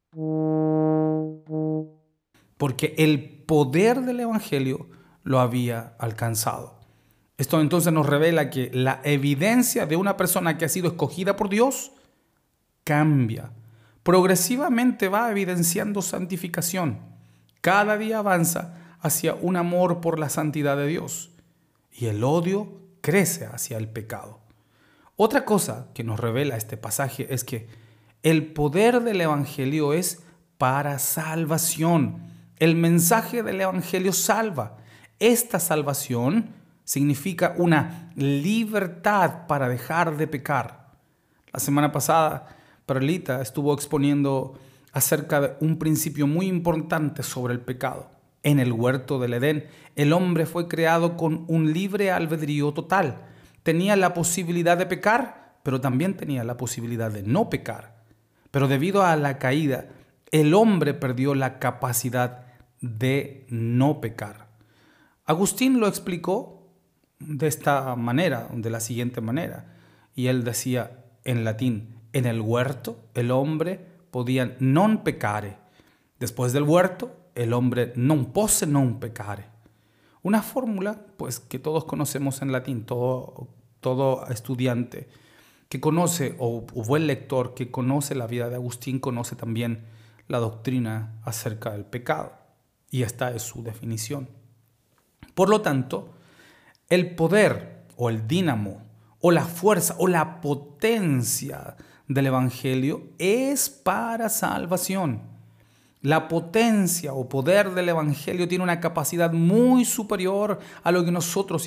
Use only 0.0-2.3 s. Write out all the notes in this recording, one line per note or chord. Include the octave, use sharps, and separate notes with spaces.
D#3
D#3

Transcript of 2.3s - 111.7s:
porque el poder del Evangelio lo había alcanzado. Esto entonces nos revela que la evidencia de una persona que ha sido escogida por Dios cambia. Progresivamente va evidenciando santificación. Cada día avanza hacia un amor por la santidad de Dios y el odio crece hacia el pecado. Otra cosa que nos revela este pasaje es que el poder del Evangelio es para salvación. El mensaje del Evangelio salva. Esta salvación significa una libertad para dejar de pecar. La semana pasada, Perlita estuvo exponiendo acerca de un principio muy importante sobre el pecado. En el huerto del Edén, el hombre fue creado con un libre albedrío total tenía la posibilidad de pecar, pero también tenía la posibilidad de no pecar. Pero debido a la caída, el hombre perdió la capacidad de no pecar. Agustín lo explicó de esta manera, de la siguiente manera. Y él decía en latín, en el huerto el hombre podía non pecare. Después del huerto, el hombre non posse non pecare. Una fórmula, pues, que todos conocemos en latín, todo, todo estudiante que conoce, o, o buen lector que conoce la vida de Agustín, conoce también la doctrina acerca del pecado. Y esta es su definición. Por lo tanto, el poder o el dínamo o la fuerza o la potencia del Evangelio es para salvación. La potencia o poder del Evangelio tiene una capacidad muy superior a lo que nosotros